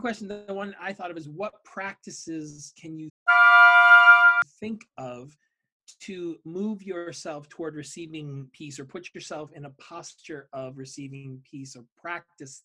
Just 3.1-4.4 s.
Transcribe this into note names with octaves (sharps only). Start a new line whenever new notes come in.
F5 B5 D6 F6